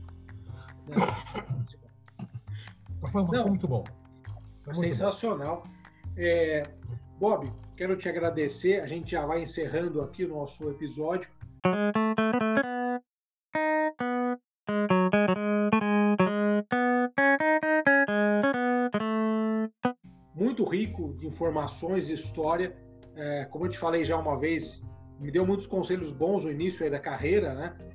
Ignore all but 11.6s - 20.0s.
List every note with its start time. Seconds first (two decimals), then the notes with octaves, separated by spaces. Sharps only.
11.65 F#3
11.73 G#3
11.95 A3
12.18 A3
12.33 B3
12.41 A3
12.57 C#4
12.63 B3
13.55 D#4
14.00 B3
14.69 G#3
14.90 F#3
15.13 G#3
15.28 F#3
15.36 G#3
15.73 A3
15.81 G#3
16.20 F#3
16.26 G#3
16.72 B3
17.18 C#4
17.40 D#4
17.63 D#4
17.87 C#4
18.08 G#3
18.43 C#4
18.54 B3
18.94 G#3
19.00 A3
19.85 B3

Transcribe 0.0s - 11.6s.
né? Mas foi, foi Não. muito bom. Foi muito bom. Sensacional. É, Bob, quero te agradecer. A gente já vai encerrando aqui o nosso episódio.